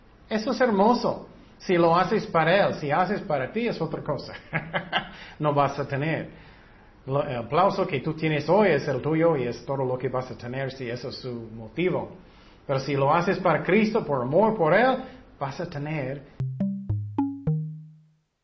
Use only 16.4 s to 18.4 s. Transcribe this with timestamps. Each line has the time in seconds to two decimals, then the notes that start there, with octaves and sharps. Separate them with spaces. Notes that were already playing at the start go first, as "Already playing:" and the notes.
Already playing: C3
16.60 G3
16.90 G#2
17.18 C#4
17.47 D#3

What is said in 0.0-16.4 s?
Eso es hermoso. Si lo haces para Él, si haces para ti es otra cosa. no vas a tener. El aplauso que tú tienes hoy es el tuyo y es todo lo que vas a tener si eso es su motivo. Pero si lo haces para Cristo, por amor por Él, vas a tener